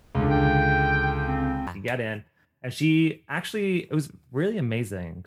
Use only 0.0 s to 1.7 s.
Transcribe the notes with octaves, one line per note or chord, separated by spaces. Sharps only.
C#2 D3
G5
C4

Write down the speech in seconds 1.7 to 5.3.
book, you get in. And she actually, it was really amazing.